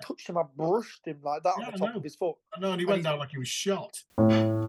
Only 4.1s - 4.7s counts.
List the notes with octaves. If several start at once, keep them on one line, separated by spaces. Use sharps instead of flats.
A2